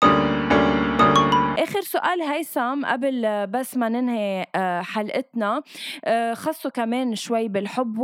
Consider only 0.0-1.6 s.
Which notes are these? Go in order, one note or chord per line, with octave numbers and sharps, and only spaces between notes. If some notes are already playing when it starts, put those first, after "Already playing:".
D2 D3 G3 A#3 C#4 D#6
D2 D3 G3 A#3 C#4
D2 D3 G3 A#3 C#4 D#6
C#6
B5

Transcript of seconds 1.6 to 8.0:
آخر سؤال هيثم قبل بس ما ننهي آه، حلقتنا آه، خصوا كمان شوي بالحب.